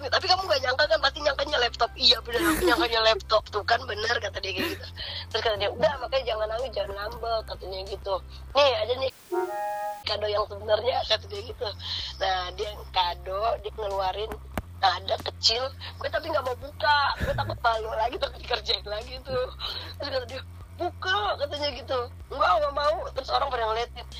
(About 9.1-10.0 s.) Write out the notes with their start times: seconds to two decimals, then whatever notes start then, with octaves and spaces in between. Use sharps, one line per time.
9.31 F4 F#4 G#4 A#5
9.47 D#5 G#5